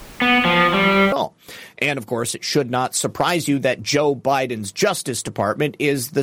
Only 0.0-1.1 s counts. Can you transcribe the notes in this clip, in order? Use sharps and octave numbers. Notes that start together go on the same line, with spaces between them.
B3
F3
G3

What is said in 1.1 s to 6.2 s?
all. And of course, it should not surprise you that Joe Biden's Justice Department is the